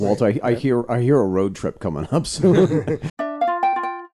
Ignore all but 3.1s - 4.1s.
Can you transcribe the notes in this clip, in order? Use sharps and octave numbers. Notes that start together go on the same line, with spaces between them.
D4 E5
F5
F4
G5
F4
G5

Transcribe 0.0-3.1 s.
Walt, I, I hear I hear a road trip coming up soon.